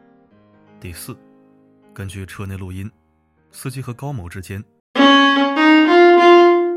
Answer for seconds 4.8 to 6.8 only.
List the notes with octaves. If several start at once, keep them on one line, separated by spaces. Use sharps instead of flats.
C#4
D#4
F4
F4